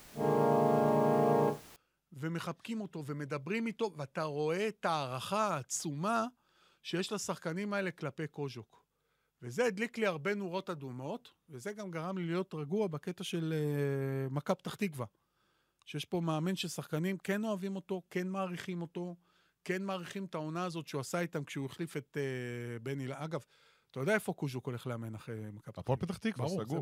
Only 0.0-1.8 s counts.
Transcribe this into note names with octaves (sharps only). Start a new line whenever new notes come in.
A#2 D3 D#3 G#3 A#3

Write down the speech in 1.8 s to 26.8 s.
ומחבקים אותו ומדברים איתו, ואתה רואה את ההערכה העצומה שיש לשחקנים האלה כלפי קוז'וק. וזה הדליק לי הרבה נורות אדומות, וזה גם גרם לי להיות רגוע בקטע של uh, מכבי פתח תקווה. שיש פה מאמן ששחקנים כן אוהבים אותו, כן מעריכים אותו, כן מעריכים את העונה הזאת שהוא עשה איתם כשהוא החליף את uh, בני... אגב, אתה יודע איפה קוז'וק הולך לאמן אחרי מכבי פתח הפועל פתח תקווה, ברור, זה סגור.